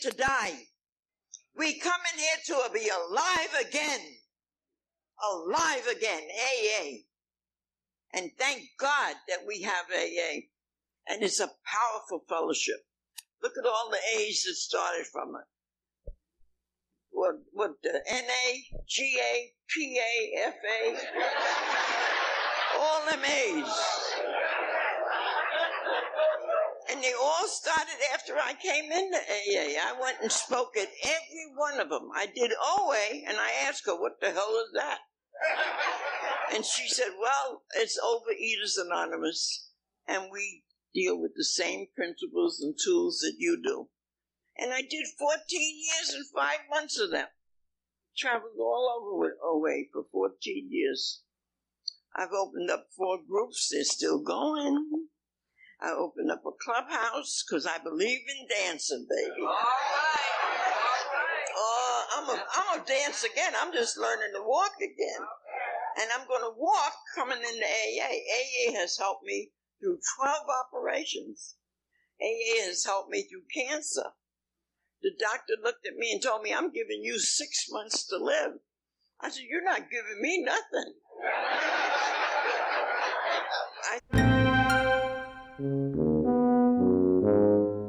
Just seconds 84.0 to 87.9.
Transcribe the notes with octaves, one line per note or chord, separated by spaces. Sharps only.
A#1 A2 C4 C5 G5 A#6
F6
C#3
D#2
B3
F#2
G#2